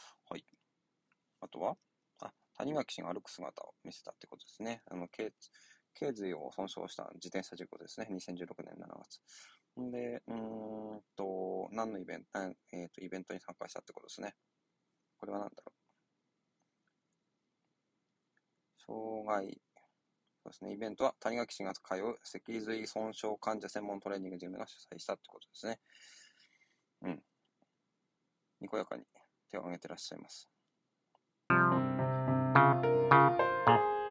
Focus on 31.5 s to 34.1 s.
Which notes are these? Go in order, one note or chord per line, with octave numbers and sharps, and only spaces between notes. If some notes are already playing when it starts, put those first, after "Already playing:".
Already playing: C3 F3 G3
C4
C3
C3
C#3 F4
A#4
C#3 F4
C5
A#2 G#4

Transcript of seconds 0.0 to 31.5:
はい。あとは、谷垣氏が歩く姿を見せたってことですね。あの、頸頸髄を損傷した自転車事故ですね。2016年7月。んで、うんと、何のイベント、えっ、と、イベントに参加したってことですね。これは何だろう。障害、そうですね。イベントは谷垣氏が通う脊髄損傷患者専門トレーニングジムが主催したってことですね。うん。にこやかに手を挙げてらっしゃいます。